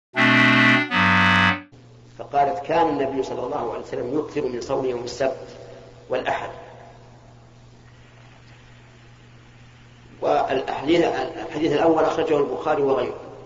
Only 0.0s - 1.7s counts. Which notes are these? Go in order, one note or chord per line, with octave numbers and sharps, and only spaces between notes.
B2 A3 C4 D4
G2 F#3 B3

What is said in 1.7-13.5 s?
فقالت كان النبي صلى الله عليه وسلم يكثر من صوم يوم السبت والأحد. والحديث الحديث الأول أخرجه البخاري وغيره